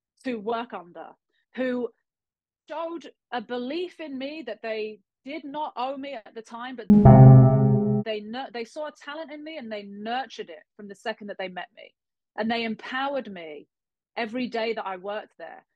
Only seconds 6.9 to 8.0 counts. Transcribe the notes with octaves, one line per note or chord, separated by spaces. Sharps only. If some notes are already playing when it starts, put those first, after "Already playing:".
Already playing: G#3
C3